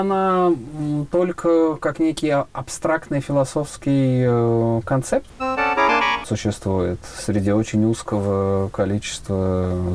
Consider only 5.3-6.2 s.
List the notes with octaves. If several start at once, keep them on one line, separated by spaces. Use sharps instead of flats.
C4 E6
C#4 A4 D5 F#5 A5
C#4 E4 G#4 C#5 A#5 D6
A#3 D4 G#5 A5 C6 D6
G#5 A#5 B5 C#6 D6